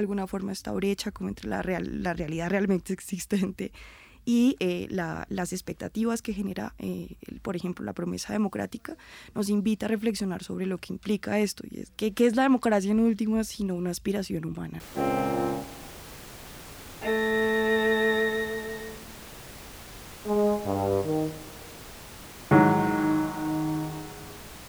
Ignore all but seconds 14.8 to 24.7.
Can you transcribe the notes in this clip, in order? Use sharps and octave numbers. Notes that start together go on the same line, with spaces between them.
C#2 A#2 C4
A3 A#6
G#3
G2
D#3
G#2 D#3 E3 F#3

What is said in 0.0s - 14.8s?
de alguna forma esta brecha como entre la, real, la realidad realmente existente y eh, las expectativas que genera, eh, por ejemplo, la promesa democrática, nos invita a reflexionar sobre lo que implica esto. Y es que, ¿qué es la democracia en últimas sino una aspiración humana?